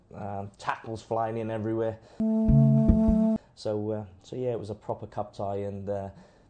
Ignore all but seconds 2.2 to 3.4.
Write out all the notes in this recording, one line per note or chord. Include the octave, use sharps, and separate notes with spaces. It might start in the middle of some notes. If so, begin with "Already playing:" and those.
Already playing: A3
C#3
F3
F#3